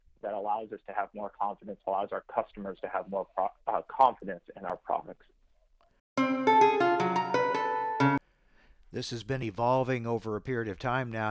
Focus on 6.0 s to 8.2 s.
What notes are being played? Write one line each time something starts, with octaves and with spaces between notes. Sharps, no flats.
C4
A4
G#4
F4
F#3
A#5
B4
A4
C#3